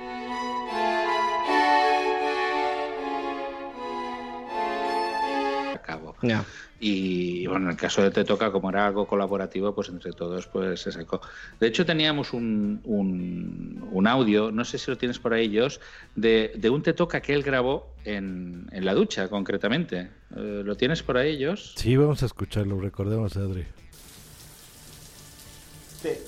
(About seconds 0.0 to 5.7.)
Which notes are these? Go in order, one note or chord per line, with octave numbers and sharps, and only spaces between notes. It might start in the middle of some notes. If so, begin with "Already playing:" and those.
Already playing: B3 F#4 A4
B5
A3 F4 G#4 A5
B5
D4 F#4 A4 A5
G#5
D4 F#4 A4 G#5
F5
C#4 F4 G#4 G#5
B3 F4 G#4 B5
A3 C#4 F4 G#4 A5
A5
C#4 G#4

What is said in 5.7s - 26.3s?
a cabo. Y bueno, en el caso de Te Toca, como era algo colaborativo, pues entre todos pues se sacó. De hecho, teníamos un, un, un audio, no sé si lo tienes por ahí, Josh, de, de un Te Toca que él grabó en, en la ducha, concretamente. Eh, ¿Lo tienes por ahí, Josh? Sí, vamos a escucharlo, recordemos, Adri. Te,